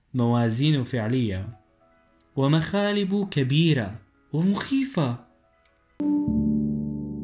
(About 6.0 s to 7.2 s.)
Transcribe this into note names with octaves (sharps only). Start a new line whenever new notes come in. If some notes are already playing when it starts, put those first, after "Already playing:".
Already playing: G3 D4
D2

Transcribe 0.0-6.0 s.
موازين فعلية ومخالب كبيرة ومخيفة.